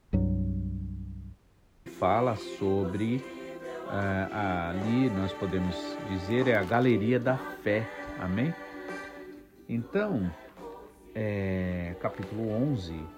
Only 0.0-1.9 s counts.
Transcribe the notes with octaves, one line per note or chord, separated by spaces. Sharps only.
C2 G2 F#3